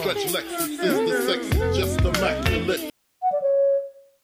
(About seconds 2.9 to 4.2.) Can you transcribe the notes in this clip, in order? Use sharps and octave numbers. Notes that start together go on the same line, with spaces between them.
F#5
D5
C#5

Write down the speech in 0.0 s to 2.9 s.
Stretch Lexus is the sex, is just immaculate.